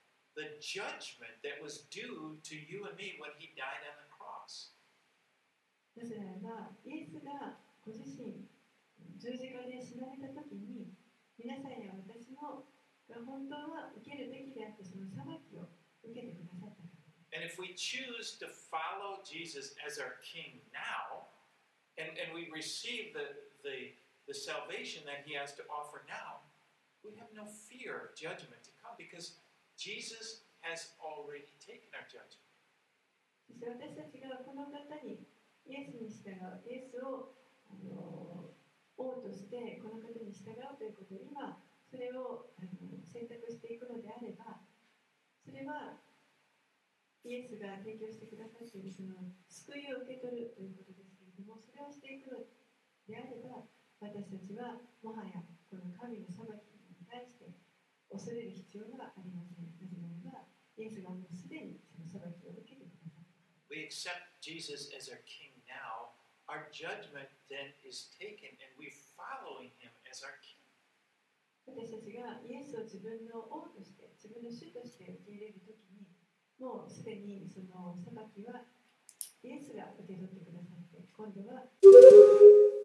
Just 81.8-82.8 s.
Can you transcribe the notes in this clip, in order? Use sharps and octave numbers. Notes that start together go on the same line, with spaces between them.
G4
B4
C5
G#4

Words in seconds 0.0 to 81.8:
the judgment that was due to you and me when he died on the cross. なぜならばイエスがご自身十字架で死なれた時に皆さんや私もが本当は受けるべきであってその裁きを受けてくださったから And if we choose to follow Jesus as our King now, and, and we receive the, the, the salvation that he has to offer now, we have no fear of judgment to come because Jesus has already taken our judgment. そして私たちがこの方にイエスに従うイエスをあの王としてこの方に従うということを今それをあの選択していくのであればそれはイエスが提供してくださっているその救いを受け取るということですけれどもそれをしていくのであれば私たちはもはやこの神の裁きに対して恐れる必要がありませんなぜならばイエスがもうすでにその裁きを受けてくださった We accept Jesus as our King now. Our judgment then is taken, and we're following him as our King. 私たちがイエスを自分の王として自分の主として受け入れるときにもうすでにその裁きはイエスが受け取ってくださって今度は